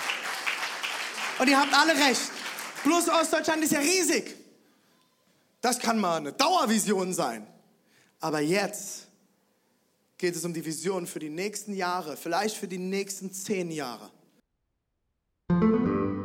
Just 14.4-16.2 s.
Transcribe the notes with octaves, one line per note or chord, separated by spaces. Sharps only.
F3
A3
B3
G2